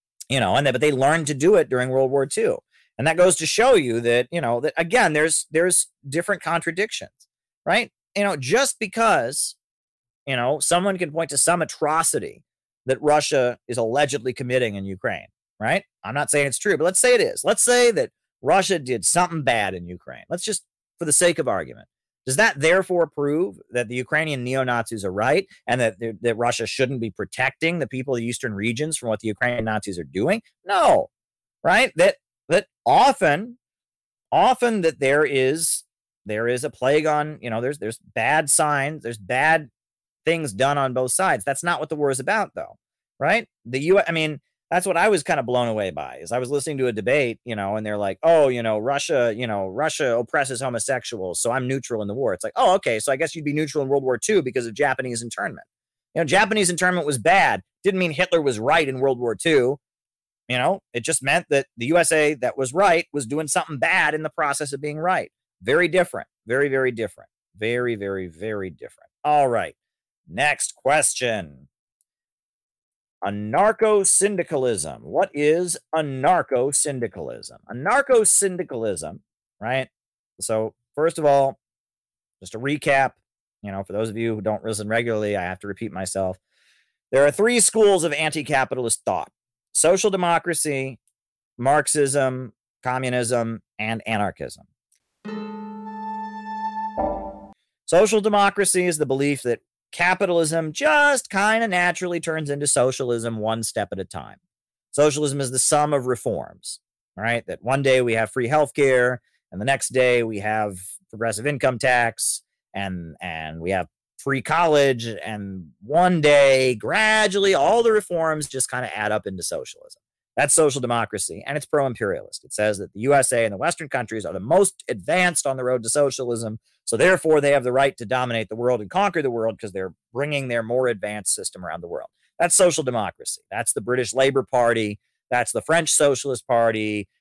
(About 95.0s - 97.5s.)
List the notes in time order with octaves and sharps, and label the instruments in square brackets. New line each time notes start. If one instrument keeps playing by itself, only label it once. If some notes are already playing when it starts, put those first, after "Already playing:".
[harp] G#3 A4
[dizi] A5
[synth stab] G#1 D#2 G3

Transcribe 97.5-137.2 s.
Social democracy is the belief that capitalism just kind of naturally turns into socialism one step at a time. Socialism is the sum of reforms, right? That one day we have free healthcare, and the next day we have progressive income tax, and and we have free college, and one day gradually all the reforms just kind of add up into socialism. That's social democracy, and it's pro imperialist. It says that the USA and the Western countries are the most advanced on the road to socialism. So, therefore, they have the right to dominate the world and conquer the world because they're bringing their more advanced system around the world. That's social democracy. That's the British Labour Party. That's the French Socialist Party.